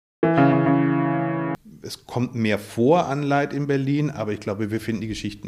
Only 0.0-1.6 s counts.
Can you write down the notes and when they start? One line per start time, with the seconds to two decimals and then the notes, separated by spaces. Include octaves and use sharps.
0.23 E3
0.37 C#3
0.52 C#3
0.66 C#3